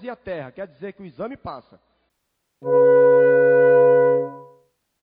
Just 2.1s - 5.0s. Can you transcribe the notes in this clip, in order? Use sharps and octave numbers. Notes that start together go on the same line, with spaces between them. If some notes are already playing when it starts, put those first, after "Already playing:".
C#3 B4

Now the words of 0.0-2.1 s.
e a terra. Quer dizer que o exame passa,